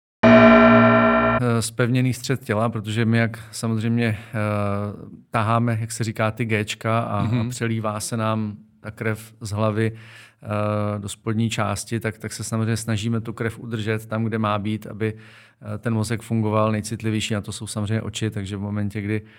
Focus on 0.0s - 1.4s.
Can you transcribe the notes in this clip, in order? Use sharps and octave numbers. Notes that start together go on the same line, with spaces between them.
A#1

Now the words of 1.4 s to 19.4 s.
spevněný střed těla, protože my jak samozřejmě uh, taháme, jak se říká, ty Gčka a, uh-huh. a mhm. přelívá se nám ta krev z hlavy uh, do spodní části, tak, tak se samozřejmě snažíme tu krev udržet tam, kde má být, aby ten mozek fungoval nejcitlivější, a to jsou samozřejmě oči, takže v momentě, kdy